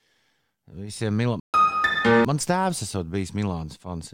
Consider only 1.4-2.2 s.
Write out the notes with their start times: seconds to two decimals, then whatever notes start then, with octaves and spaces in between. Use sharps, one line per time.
1.54 D#6
1.84 A6
2.05 A#2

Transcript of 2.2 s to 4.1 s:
Mans tēvs esot bijis Milānas fans.